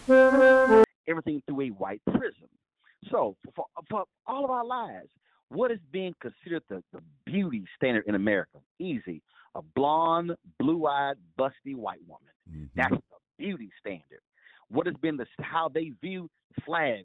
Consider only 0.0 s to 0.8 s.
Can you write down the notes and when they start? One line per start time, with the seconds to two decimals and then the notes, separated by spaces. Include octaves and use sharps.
0.08 C4
0.31 C#4
0.38 C4
0.68 A3